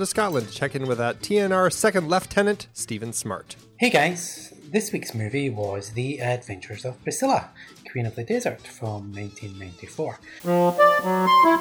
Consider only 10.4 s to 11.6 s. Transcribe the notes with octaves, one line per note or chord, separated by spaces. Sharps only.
F3
D5
F#3
C6
E4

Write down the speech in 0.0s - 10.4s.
Scotland to check in with uh, that TNR Second Lieutenant, Stephen Smart. Hey guys, this week's movie was The Adventures of Priscilla, Queen of the Desert from 1994,